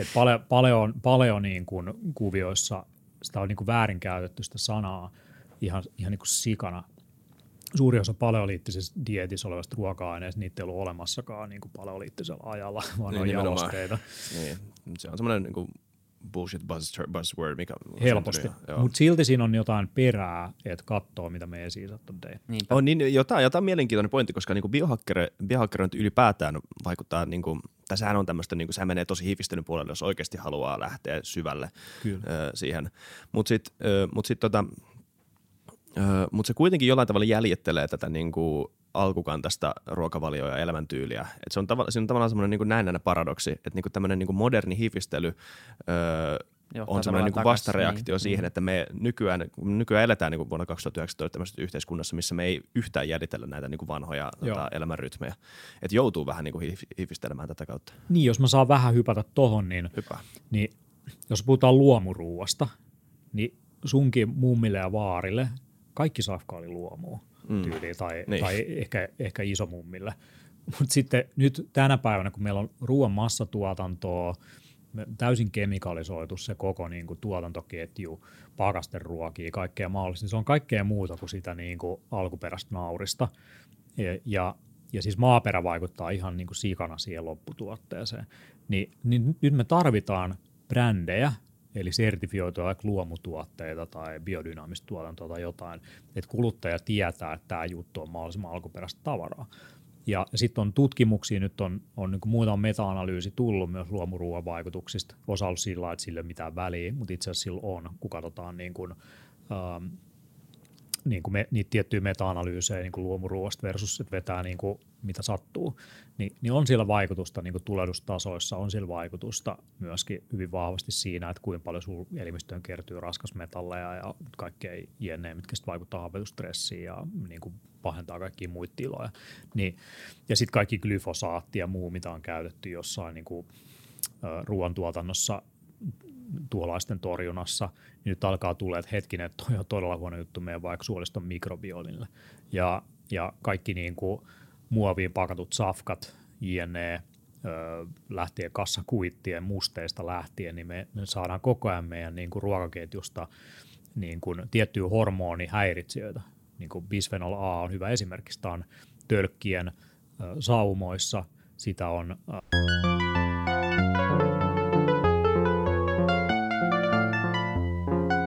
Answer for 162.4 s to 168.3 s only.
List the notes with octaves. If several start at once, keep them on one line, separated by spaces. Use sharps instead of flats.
F2 G#6
F#6
F3 D6
B5
F2 A5
F3 F#5
A5
F#5
F#2 F5
B4
C#5
D3 F3
A4
F#2 A4
A4
D3 F3 A4
B4
F2 G#4
A4
F3
B4
F2 C#5
C#5
F3
F5
A2 F#5
F5
F3
D5
D5
A2 F5
A5
F3
B5
F2
C#3 F3
F#5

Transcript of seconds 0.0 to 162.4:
Et paleo, paleo, paleo niin kuin kuvioissa sitä on niin kuin väärinkäytetty sitä sanaa ihan, ihan niin kuin sikana. Suuri osa paleoliittisessa dietissä olevasta ruoka-aineista, niitä ei ollut olemassakaan niin kuin paleoliittisella ajalla, vaan niin, on jalosteita. Niin. Se on semmoinen niin kuin bullshit buzzword, mikä Helposti, mutta silti siinä on jotain perää, että katsoo, mitä me esiisät on tehnyt. On niin, jotain, jotain mielenkiintoinen pointti, koska niin biohakkerointi ylipäätään vaikuttaa niin kuin tai sehän on tämmöistä, niin kuin, sehän menee tosi hifistelyn puolelle, jos oikeasti haluaa lähteä syvälle Kyllä. Ö, siihen. Mutta sitten mut sit, tota, mut se kuitenkin jollain tavalla jäljittelee tätä niin kuin alkukantasta ruokavalioa ja elämäntyyliä. Et se on, tavalla, se on tavallaan semmoinen niin näennäinen paradoksi, että niin tämmöinen niin moderni hifistely öö, Johtaa on semmoinen niin vastareaktio niin. siihen, mm. että me nykyään, nykyään eletään niin kuin vuonna 2019 tämmöisessä yhteiskunnassa, missä me ei yhtään jäljitellä näitä niin kuin vanhoja tota, elämänrytmejä. Että joutuu vähän niin kuin hifistelemään tätä kautta. Niin, jos mä saan vähän hypätä tohon, niin, Hypä. niin jos puhutaan luomuruuasta, niin sunkin mummille ja vaarille kaikki safka oli luomua mm. tyyliin, tai, niin. tai ehkä, ehkä isomummille. Mutta sitten nyt tänä päivänä, kun meillä on ruoan massatuotantoa, täysin kemikalisoitu se koko niin kuin tuotantoketju, pakasteruokia, kaikkea mahdollista, niin se on kaikkea muuta kuin sitä niin kuin alkuperäistä naurista. Ja, ja, ja siis maaperä vaikuttaa ihan niin kuin sikana siihen lopputuotteeseen. Ni, niin nyt me tarvitaan brändejä, eli sertifioituja luomutuotteita tai biodynaamista tuotantoa tai jotain, että kuluttaja tietää, että tämä juttu on mahdollisimman alkuperäistä tavaraa. Ja sitten on tutkimuksia, nyt on, on niin muutama meta-analyysi tullut myös luomuruoan vaikutuksista. Osa on sillä että sillä ei ole mitään väliä, mutta itse asiassa sillä on, kun katsotaan niin kuin, ähm, niin kuin me, niitä tiettyjä meta-analyysejä niin kuin luomuruoasta versus että vetää niin kuin mitä sattuu, niin, niin on siellä vaikutusta niin kuin tulehdustasoissa, on siellä vaikutusta myöskin hyvin vahvasti siinä, että kuinka paljon sun elimistöön kertyy raskasmetalleja ja kaikkea jne, mitkä sitten vaikuttaa hapetustressiin ja niin kuin pahentaa kaikkia muita tiloja. Niin, ja sitten kaikki glyfosaatti ja muu, mitä on käytetty jossain niin kuin, ruoantuotannossa tuollaisten torjunnassa, niin nyt alkaa tulla, että hetkinen, toi on todella huono juttu meidän vaikka suoliston mikrobiolille. Ja, ja kaikki niin kuin muoviin pakatut safkat, jne, lähtien kassakuittien musteista lähtien, niin me, me saadaan koko ajan meidän niin kuin ruokaketjusta niin kuin tiettyjä hormonihäiritsijöitä. Niin kuin bisphenol A on hyvä esimerkki, sitä on tölkkien saumoissa, sitä on